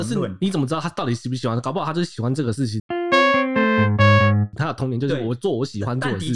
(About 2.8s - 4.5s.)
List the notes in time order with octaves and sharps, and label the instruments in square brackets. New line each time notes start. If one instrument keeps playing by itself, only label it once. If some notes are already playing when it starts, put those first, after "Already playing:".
[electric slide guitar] F4
[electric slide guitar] C4 [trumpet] C#5
[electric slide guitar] C4
[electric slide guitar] A3 [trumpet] C5
[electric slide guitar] G#2
[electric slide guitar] G#2 [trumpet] C#5
[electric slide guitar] G#2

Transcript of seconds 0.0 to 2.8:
或者是你怎么知道他到底喜不喜欢？搞不好他就是喜欢这个事情。